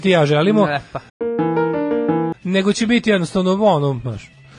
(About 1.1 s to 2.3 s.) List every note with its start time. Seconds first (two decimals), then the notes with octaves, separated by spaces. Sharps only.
1.21 A#3
1.39 E3
1.56 A#4
1.73 D4
1.91 A#3
2.08 E3